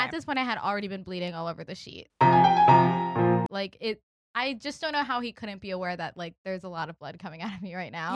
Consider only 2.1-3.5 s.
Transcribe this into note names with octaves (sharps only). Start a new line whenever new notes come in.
C3 F3 A#5
G#5
G5
G#5
C3 F3 A#5
A#2 F3